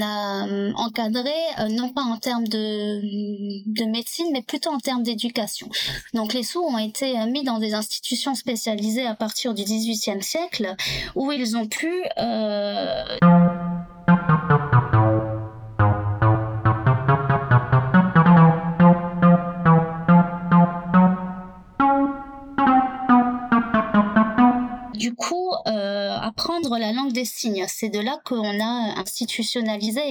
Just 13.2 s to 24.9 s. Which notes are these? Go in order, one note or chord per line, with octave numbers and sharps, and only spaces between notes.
F3
F3
D#3
D3
B2
A2
G#2
A2
A2
C3
C#3
C#3
B2
C3
F#3
E3
F3
E3
F3
F3
E3
F3
F3
F#3
C#4
C#4
C4
B3
A#3
A3
G#3
A3
B3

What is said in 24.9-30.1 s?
du coup euh, apprendre la langue des signes. C'est de là qu'on a institutionnalisé